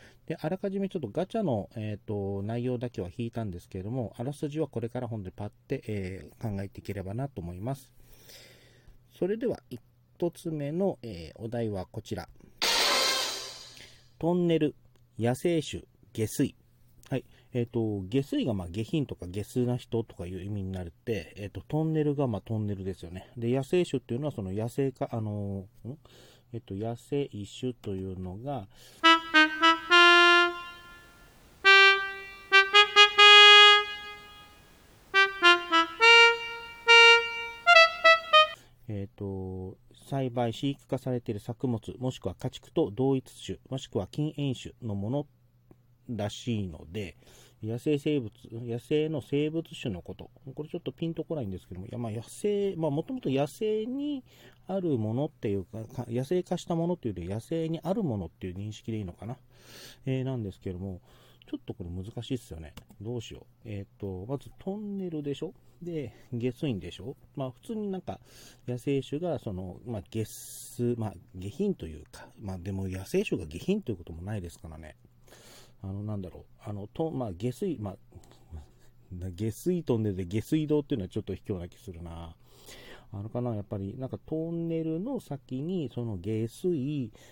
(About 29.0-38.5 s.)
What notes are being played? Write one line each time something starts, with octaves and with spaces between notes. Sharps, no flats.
E4
D#4
E4
F4
G4
G4
G#4
G#4
G#4
G4
F4
E4
A#4
A#4
F5
E5
E5
D#5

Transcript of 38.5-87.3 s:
えっ、と、栽培、飼育化されている作物、もしくは家畜と同一種、もしくは禁煙種のものらしいので、野生生物、野生の生物種のこと。これちょっとピンとこないんですけども、いやまあ野生、まあもともと野生にあるものっていうか、野生化したものっていうより野生にあるものっていう認識でいいのかな。えー、なんですけども、ちょっとこれ難しいっすよね。どうしよう。えっ、ー、と、まずトンネルでしょ？で、下水でしょ？まあ普通になんか野生種がその、まあ下水、まあ下品というか、まあでも野生種が下品ということもないですからね。あの、なんだろう、あの、と、まあ、下水、まあ、下水トンネルで下水道っていうのはちょっと卑怯な気するな。あのかな、やっぱり、なんかトンネルの先に、その下水、